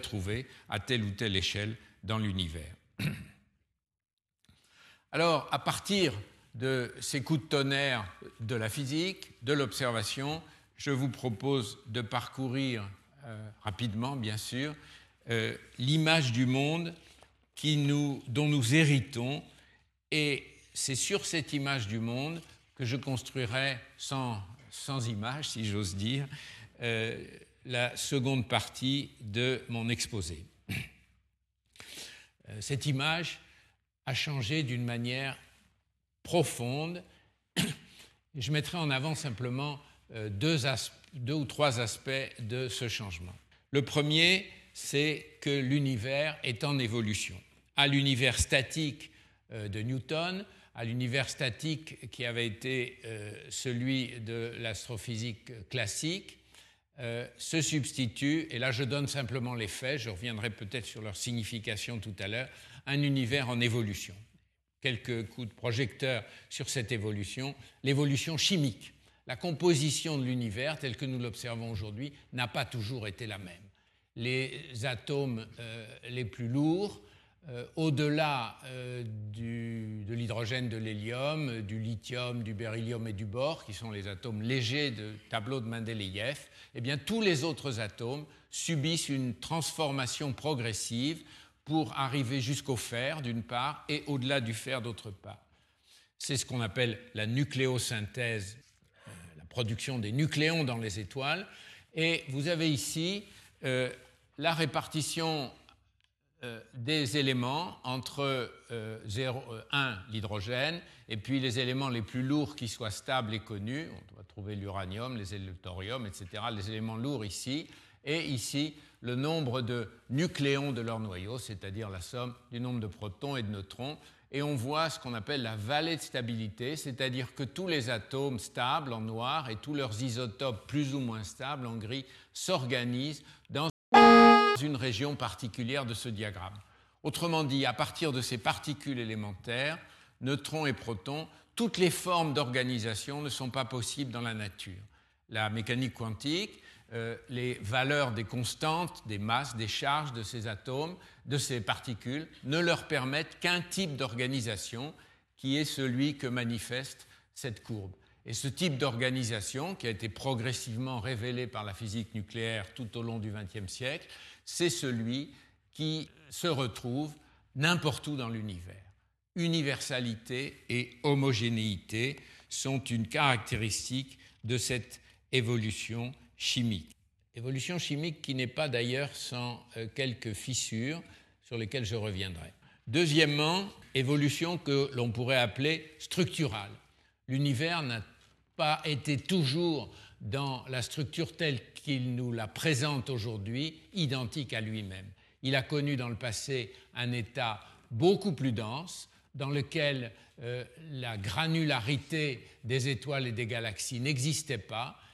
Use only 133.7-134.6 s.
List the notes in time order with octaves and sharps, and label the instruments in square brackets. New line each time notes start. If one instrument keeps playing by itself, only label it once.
[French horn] A#3 [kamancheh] G#4 [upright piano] G#5